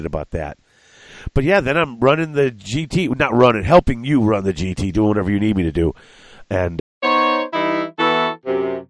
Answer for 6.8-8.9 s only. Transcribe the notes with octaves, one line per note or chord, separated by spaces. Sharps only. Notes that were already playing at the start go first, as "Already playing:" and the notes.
B3 D#4 C5 C#5
E3 G3 D#4 E4
E3 B3 E4 F#4 A4
F#2 C3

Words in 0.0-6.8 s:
about that. But yeah, then I'm running the GT, not running, helping you run the GT, doing whatever you need me to do, and